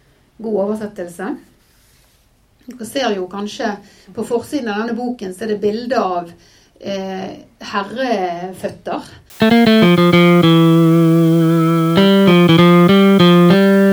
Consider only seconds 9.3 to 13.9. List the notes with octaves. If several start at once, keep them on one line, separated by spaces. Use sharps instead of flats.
A3
A#3
A3
F3
F3
F3
E3
G3
F3
E3
F3
G3
F3
G3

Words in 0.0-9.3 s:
god oversettelse. Dere ser jo kanskje på forsiden av denne boken så er det bilde av eh, herreføtter.